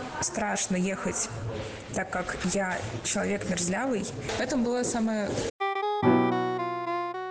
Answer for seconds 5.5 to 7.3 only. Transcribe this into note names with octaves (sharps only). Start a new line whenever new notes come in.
G4
G4
G#4
B2 F#3 B3 E4 G4
F#4
F4
F4
F#4